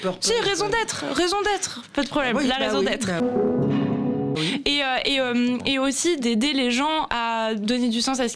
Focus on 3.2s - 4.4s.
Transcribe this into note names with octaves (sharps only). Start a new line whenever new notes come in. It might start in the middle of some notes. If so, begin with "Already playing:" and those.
Already playing: A2 B3
G#3
C#3
C#3
B3